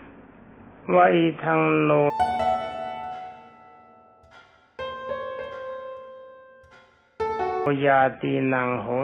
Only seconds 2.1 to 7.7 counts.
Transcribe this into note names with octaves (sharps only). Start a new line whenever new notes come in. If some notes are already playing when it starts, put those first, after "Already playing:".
Already playing: A5
F#5
E5
C5
C#5
C5
A4
F#4